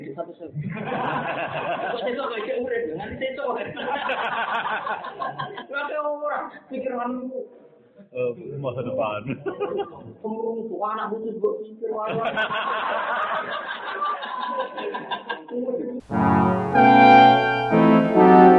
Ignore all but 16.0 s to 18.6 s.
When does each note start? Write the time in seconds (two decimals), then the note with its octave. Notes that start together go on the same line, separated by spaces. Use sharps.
16.11 F#2 A2 C#3
16.74 B2 A3 B3 C#4 F5 G5
17.71 E3 F3 A3 C4 D#4 E4
18.15 F#3 C4 D#4 F#4 G4 A4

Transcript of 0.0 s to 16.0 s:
di satu sewu. Kok sesuk kok iki urip nganti sesuk. Lha orang pikir anu Eh, masa depan. kemurung tuh anak butuh buat pikir Tunggu itu